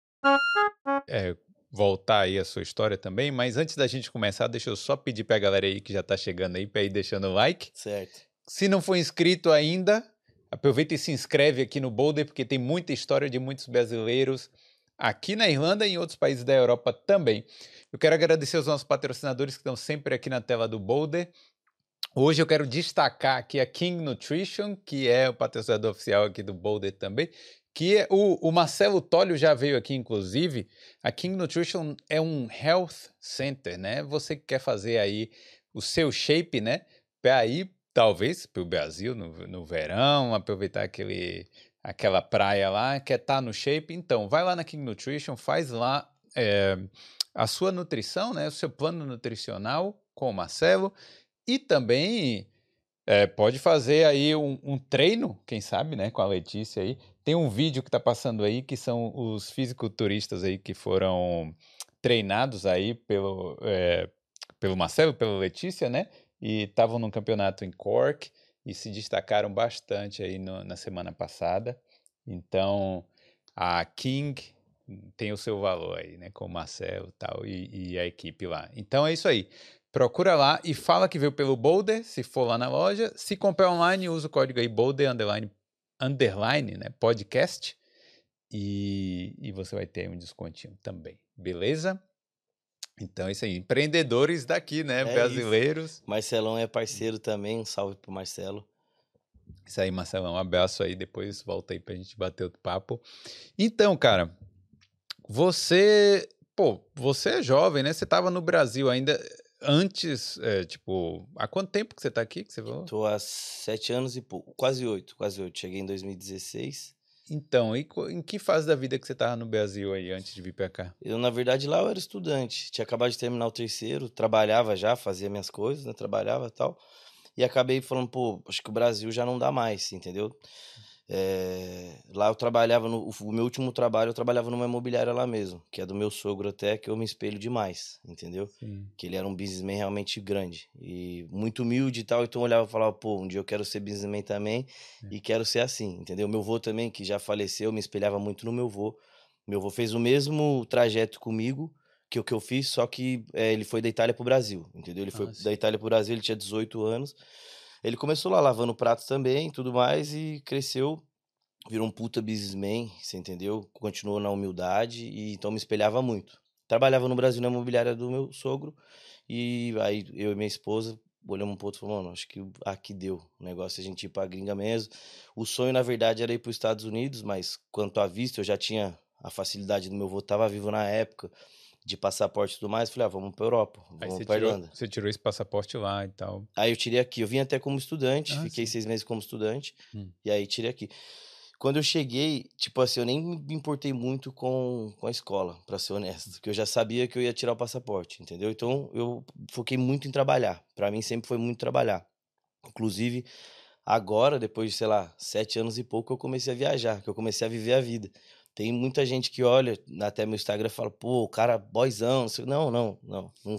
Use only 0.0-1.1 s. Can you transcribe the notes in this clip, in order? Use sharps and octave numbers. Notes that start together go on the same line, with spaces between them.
C#4 F6
G#4
C#4